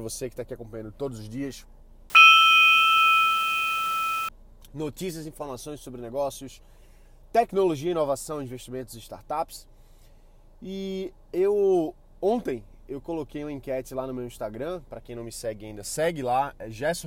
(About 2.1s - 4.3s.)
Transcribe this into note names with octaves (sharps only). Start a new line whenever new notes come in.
E6 D#7 E7 G7